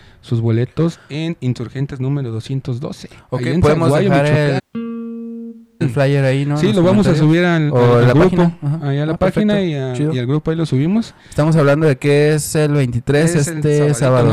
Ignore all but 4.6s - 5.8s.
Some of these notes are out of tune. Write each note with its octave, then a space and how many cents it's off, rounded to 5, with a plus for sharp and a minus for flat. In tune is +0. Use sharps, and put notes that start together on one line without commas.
A#3 -15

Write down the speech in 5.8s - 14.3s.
el flyer ahí, ¿no? Sí, lo vamos a subir al, O al la grupo, página. Ahí a la Ah, página y, a- y al grupo ahí lo subimos. Estamos hablando de que es el 23 Es el este sabadito, sábado.